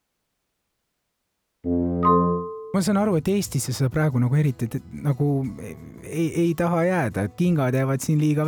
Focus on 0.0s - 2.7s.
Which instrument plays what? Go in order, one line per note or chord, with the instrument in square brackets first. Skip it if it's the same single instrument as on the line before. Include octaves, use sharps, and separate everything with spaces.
[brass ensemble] F2
[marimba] A4 C6 D#6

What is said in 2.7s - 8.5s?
ma saan aru, et Eestisse sa praegu nagu eriti nagu ei, ei taha jääda, et kingad jäävad siin liiga